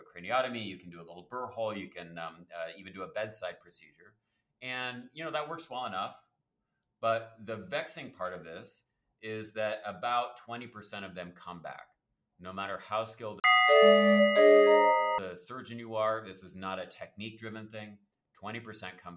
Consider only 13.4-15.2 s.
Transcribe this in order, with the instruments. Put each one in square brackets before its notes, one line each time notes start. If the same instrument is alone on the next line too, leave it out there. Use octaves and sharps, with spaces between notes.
[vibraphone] F#5 [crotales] D#6 B6 C7
[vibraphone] A4 E5 [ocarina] D5
[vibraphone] G#3
[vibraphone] D4 G#4 C#5 [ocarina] D#5
[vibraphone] C5 A#5